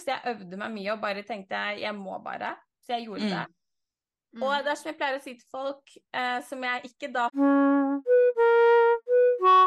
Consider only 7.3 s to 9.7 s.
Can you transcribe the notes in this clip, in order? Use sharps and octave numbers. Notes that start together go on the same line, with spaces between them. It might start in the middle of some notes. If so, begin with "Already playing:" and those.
C#4
B4
A#4
B4
F#4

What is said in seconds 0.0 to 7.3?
Så jeg øvde meg mye og bare tenkte jeg må bare. Så jeg gjorde Mm. det. Og det er som jeg pleier å si til folk, uh, som jeg ikke da